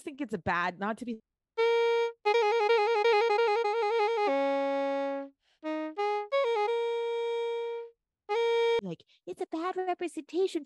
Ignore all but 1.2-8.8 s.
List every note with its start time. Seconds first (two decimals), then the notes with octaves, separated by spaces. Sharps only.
1.58 A#4
2.26 G#4
2.34 A#4
2.42 G#4
2.52 A#4
2.60 G#4
2.69 A#4
2.78 G#4
2.87 A#4
2.95 G#4
3.04 A#4
3.13 G#4
3.21 A#4
3.29 G#4
3.38 A#4
3.48 G#4
3.56 A#4
3.64 G#4
3.74 A#4
3.82 G#4
3.91 A#4
3.99 G#4
4.08 A#4
4.17 G#4
4.28 C#4
5.64 D#4
5.98 G#4
6.32 C#5
6.45 A#4
6.56 G#4
6.68 A#4
8.30 G#4
8.35 A#4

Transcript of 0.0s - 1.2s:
think it's a bad not to be